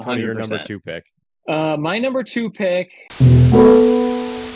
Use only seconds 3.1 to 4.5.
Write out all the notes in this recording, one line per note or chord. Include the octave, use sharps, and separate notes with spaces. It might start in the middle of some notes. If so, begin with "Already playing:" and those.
E1
B3 A4 B4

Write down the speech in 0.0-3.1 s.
Tony, your number two pick. Uh, my number two pick